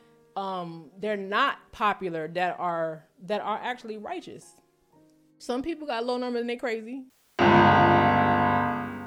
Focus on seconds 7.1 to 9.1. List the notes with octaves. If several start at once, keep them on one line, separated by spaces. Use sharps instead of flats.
G1 C#2